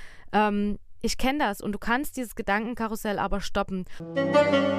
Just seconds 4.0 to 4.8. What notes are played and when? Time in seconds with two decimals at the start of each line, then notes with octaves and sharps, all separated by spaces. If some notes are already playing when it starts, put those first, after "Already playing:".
Already playing: E3
4.16 G2 C#4
4.34 D4
4.41 G2
4.53 C#4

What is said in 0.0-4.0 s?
ähm, ich kenne das und du kannst dieses Gedankenkarussell aber stoppen.